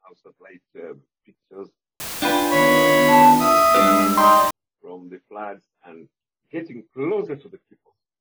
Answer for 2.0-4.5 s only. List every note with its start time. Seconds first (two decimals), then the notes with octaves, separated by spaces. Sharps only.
2.22 D4 F4 B4 G5 G#5
2.51 D#3 B3 C#5 B5
3.07 A5
3.40 E5 D#6 E6
3.75 G3 G#3 D4 G4 B4
4.17 D#4 D5 G5 A#5 C6